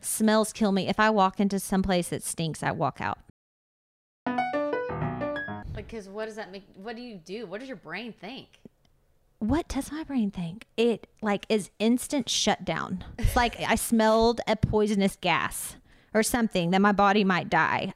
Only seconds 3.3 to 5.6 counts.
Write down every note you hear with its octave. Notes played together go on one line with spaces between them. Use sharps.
B3
F#5
D4
B4
D#1
B1
D4
G#6
G#2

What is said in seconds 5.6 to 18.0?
Like, because what does that make? What do you do? What does your brain think? What does my brain think? It like is instant shutdown. It's like I smelled a poisonous gas or something that my body might die.